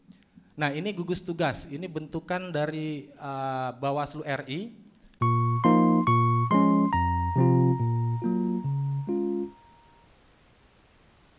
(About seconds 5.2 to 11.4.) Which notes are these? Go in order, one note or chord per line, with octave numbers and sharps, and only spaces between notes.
A#2 C#6
F3 A#3 D#4 C6
A#2 C#6
F3 G#3 C#4 C6
F2 A#5
C3 F3 C4 F4
A#2
F#3 A#3 F4
C#3
G#3 C#4 F4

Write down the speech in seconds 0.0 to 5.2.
Nah, ini gugus tugas. Ini bentukan dari uh, Bawaslu RI,